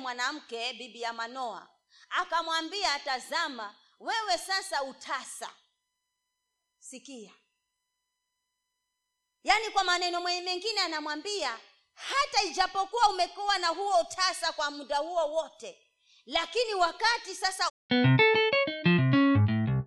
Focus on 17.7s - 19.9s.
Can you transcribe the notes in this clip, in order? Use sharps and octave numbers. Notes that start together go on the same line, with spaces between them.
B3
C3
A4
A4
C#5
D#4
F3
C3
C#4
G#2
A2
C2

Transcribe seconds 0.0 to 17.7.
mwanamke bibi ya manoa. Akamwambia tazama wewe sasa utasa. Sikia. Yaani kwa maneno mengine anamwambia hata ijapokuwa umekuwa na huo utasa kwa muda huo wote lakini wakati sasa